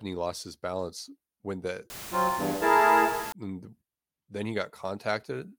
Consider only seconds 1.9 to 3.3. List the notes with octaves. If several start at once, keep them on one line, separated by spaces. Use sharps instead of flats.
F#3 C4 F4
E2 G2
A3 E4 G#4 A#4 A5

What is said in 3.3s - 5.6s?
when the then he got contacted